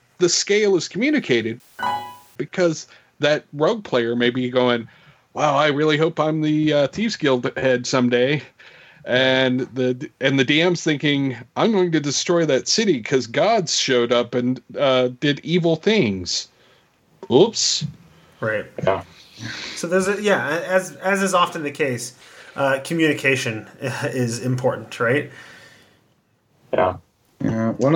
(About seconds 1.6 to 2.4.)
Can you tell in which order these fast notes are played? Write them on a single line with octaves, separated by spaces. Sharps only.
F#6 B5 G#5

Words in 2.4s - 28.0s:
because that rogue player may be going wow i really hope i'm the uh, thieves guild head someday. And the and the dm's thinking i'm going to destroy that city because gods showed up and uh, did evil things. Oops. Right. Yeah. So there's a yeah, as as is often the case, uh, communication is important, right? Yeah. Yeah, one